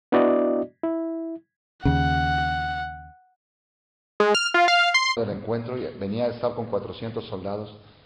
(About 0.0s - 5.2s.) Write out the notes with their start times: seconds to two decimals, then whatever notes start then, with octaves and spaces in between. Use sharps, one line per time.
0.12 B3 D4 E4 F#4 D5 D#5
0.84 E4
1.85 D#2 C#3 F#5
4.20 G#3
4.35 F6
4.54 F4
4.68 F5
4.94 C6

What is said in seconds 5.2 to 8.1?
del encuentro, venía a estar con 400 soldados